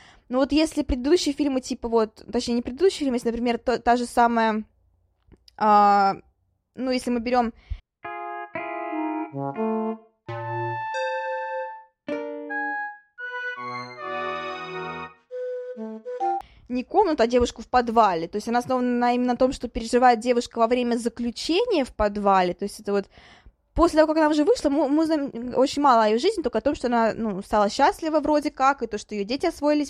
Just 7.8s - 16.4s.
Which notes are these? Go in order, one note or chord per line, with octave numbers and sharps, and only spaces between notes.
F4 G#4
E4 F4 G#4
D#4
C#3
A3 F4
A#2 A5
C5
D4 A#4
G#5
B4 F#6
B2 C#6 C7
E2 F#4 D5 D#6
A#4
B4
A3
B4
F4 G5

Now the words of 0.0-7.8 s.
Но вот если предыдущие фильмы, типа вот, точнее, не предыдущие фильмы, если, например, то, та же самая э, ну, если мы берем